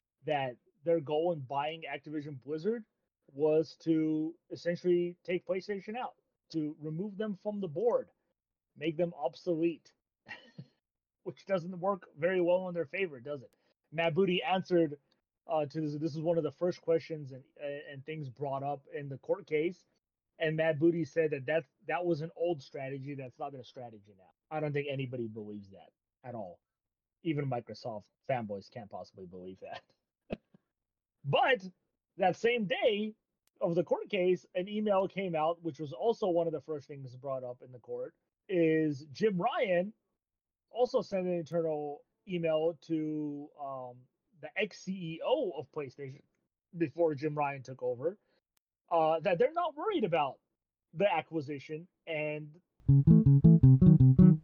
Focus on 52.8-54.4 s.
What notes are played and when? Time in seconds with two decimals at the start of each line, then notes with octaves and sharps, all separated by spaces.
52.89 C#3
53.07 E3 A3
53.26 C#3
53.44 E3 A3
53.63 C3
53.82 D#3 F#3
54.00 C3
54.19 D#3 F#3